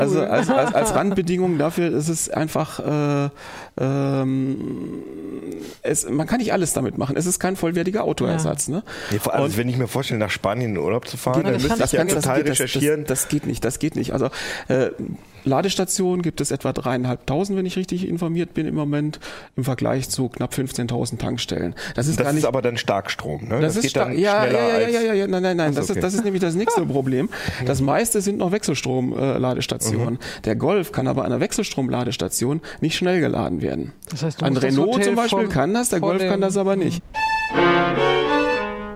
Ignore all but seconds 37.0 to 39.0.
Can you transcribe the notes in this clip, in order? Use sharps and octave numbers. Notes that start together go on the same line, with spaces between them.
A5
C#3 E3 F3 C#4 F4 A4
F#4 A4 A#4 C#5 G5
D4 B4 A5
G#3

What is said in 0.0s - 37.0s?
Also als, als, als Randbedingung dafür ist es einfach, äh, ähm, es, man kann nicht alles damit machen. Es ist kein vollwertiger Autoersatz. Ne? Nee, vor allem, Und- wenn ich mir vorstelle, nach Spanien in den Urlaub zu fahren, dann das müsste ich ja total geht, recherchieren. Das, das, das geht nicht, das geht nicht. Also äh, Ladestationen gibt es etwa dreieinhalbtausend, wenn ich richtig informiert bin im Moment, im Vergleich zu knapp 15.000 Tankstellen. Das ist das gar ist nicht aber dann Starkstrom, ne? das, ist geht dann stark. Ja, ja, schneller ja, ja, als- ja, ja, nein, nein, nein. Ach das, okay. ist, das ist nämlich das nächste Problem. Das meiste sind noch Wechselstrom-Ladestationen. Der Golf kann aber an einer Wechselstrom-Ladestation nicht schnell geladen werden. Das heißt, du Ein das Renault zum Beispiel vom- kann das, der Golf kann das aber nicht.